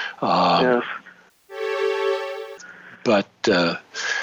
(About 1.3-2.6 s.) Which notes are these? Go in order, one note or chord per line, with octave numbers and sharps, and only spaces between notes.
G4 A4 C#5